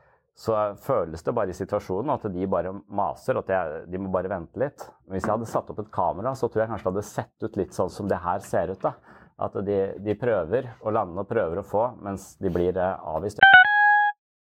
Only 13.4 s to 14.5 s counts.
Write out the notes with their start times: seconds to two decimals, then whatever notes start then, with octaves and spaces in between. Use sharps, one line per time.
13.43 G5
13.54 F#5
13.65 G#5